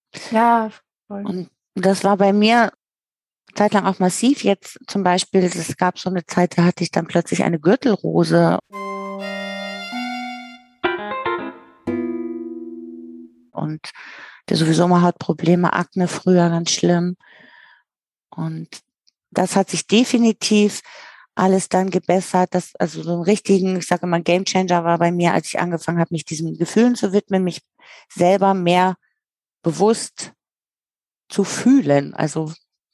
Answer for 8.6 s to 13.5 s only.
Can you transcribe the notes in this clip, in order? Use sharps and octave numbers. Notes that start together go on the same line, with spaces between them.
G3 C6
D#5 F5
B3 F#5
F4 F#4 G5 B5
G#3
C5
F4 A4 A#4 C6
G#3 C4 E4
B3 E4 F4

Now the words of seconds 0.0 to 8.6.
Ja, voll. Und das war bei mir zeitlang auch massiv. Jetzt zum Beispiel, es gab so eine Zeit, da hatte ich dann plötzlich eine Gürtelrose